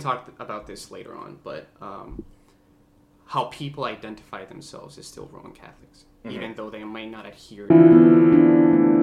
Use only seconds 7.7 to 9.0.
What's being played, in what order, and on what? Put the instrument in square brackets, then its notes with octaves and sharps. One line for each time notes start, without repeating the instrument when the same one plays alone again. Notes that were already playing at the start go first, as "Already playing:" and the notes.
Already playing: [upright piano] D3 E3 F3 [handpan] C4 E4
[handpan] B3
D4
A3